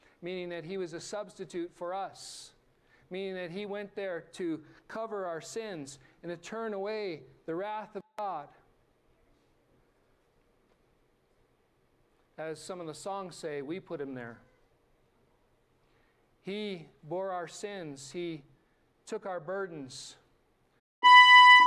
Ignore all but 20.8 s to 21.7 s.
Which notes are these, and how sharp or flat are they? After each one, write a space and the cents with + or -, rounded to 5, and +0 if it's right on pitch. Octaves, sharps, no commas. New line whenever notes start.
B5 +10